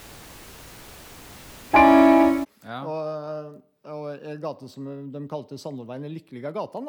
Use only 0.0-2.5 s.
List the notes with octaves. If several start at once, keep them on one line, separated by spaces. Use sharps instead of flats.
C#4 D#4 E4 D5 G#5 C6 D7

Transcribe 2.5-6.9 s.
Ja. og, og en gate som de kalte Sandorveien, den lykkelige gatan.